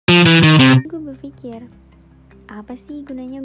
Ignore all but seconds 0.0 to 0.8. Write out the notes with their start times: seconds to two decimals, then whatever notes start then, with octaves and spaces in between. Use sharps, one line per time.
0.09 F3
0.26 E3
0.43 D#3
0.59 C3